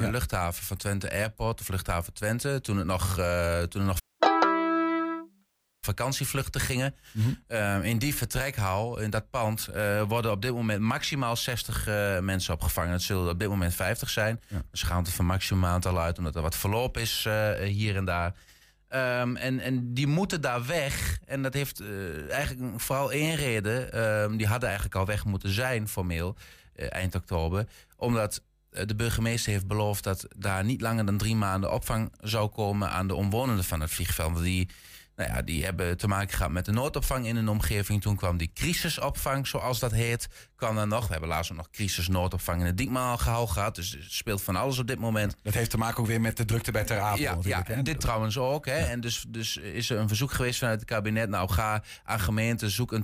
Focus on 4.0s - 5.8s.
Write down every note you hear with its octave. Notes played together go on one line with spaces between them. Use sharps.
E4 G4 G#4 E5
G3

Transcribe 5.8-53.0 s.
vakantievluchten gingen. Mm -hmm. in die vertrekhal, in dat pand, worden op dit moment maximaal 60 uh, mensen opgevangen. Het zullen op dit moment 50 zijn. Ja. Dus gaan het van maximaal aantal uit, omdat er wat verloop is uh, hier en daar. Um, en, en die moeten daar weg. En dat heeft uh, eigenlijk vooral één reden. Um, die hadden eigenlijk al weg moeten zijn, formeel, eind oktober. Omdat de burgemeester heeft beloofd dat daar niet langer dan drie maanden opvang zou komen aan de omwonenden van het vliegveld. Die nou ja, die hebben te maken gehad met de noodopvang in een omgeving. Toen kwam die crisisopvang, zoals dat heet, kwam er nog. We hebben laatst ook nog crisis-noodopvang in het Diekmaalgehaal gehad. Dus er speelt van alles op dit moment. Dat heeft te maken ook weer met de drukte bij Ter Apel. Ja, ja en dit trouwens ook. Hè. Ja. En dus, dus is er een verzoek geweest vanuit het kabinet. Nou, ga aan gemeenten, zoek een